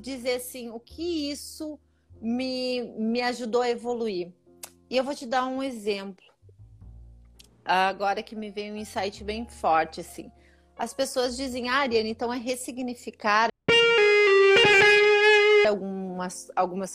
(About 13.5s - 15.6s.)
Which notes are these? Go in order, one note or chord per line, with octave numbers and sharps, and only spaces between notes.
A#4
G#4
G4
A#4
G#4
G4
G#4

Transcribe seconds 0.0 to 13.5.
dizer assim, o que isso me, me ajudou a evoluir. E eu vou te dar um exemplo agora que me veio um insight bem forte, assim. As pessoas dizem, ah, Ariane, então é ressignificar